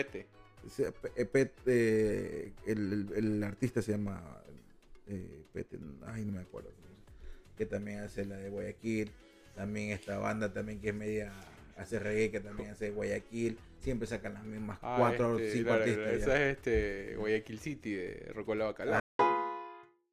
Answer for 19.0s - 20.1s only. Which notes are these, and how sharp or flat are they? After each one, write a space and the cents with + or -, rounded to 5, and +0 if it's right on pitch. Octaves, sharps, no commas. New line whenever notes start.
F4 +0 G#4 +0 B4 +0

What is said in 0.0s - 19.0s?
pete. Se- Pe- Pete, el, el- el artista se llama eh, Pete, ay, no me acuerdo. Que también hace la de Guayaquil. También esta banda también que es media, hace reggae, que también hace Guayaquil. Siempre sacan las mismas Ah, cuatro o este, cinco claro, artistas. Esa ya. es este Guayaquil City de Rocola Bacalao.